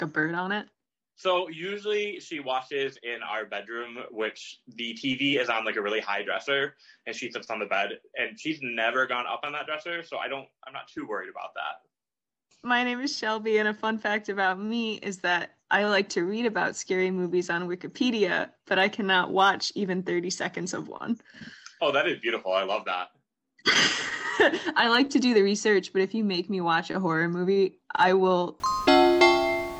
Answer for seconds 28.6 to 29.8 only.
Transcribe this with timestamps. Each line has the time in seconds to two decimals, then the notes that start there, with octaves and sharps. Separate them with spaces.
28.64 C6 D#6
28.87 C#4 F4 D#5 F#5 A5 E6
29.21 F4 E5 G5 A5 C#6 C7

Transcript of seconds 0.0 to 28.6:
a bird on it? So usually she watches in our bedroom, which the TV is on like a really high dresser, and she sits on the bed. And she's never gone up on that dresser, so I don't. I'm not too worried about that. My name is Shelby, and a fun fact about me is that I like to read about scary movies on Wikipedia, but I cannot watch even 30 seconds of one. Oh, that is beautiful. I love that. I like to do the research, but if you make me watch a horror movie, I will